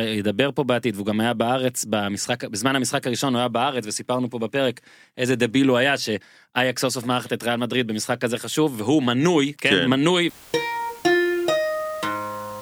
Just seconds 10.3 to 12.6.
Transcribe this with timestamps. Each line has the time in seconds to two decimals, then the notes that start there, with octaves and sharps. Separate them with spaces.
10.54 A#4
11.05 F4
11.48 D#5
12.03 G#2